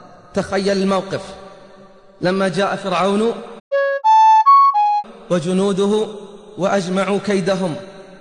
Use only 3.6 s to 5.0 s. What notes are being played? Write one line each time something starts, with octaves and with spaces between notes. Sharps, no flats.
C#5
A5
C#6
G#5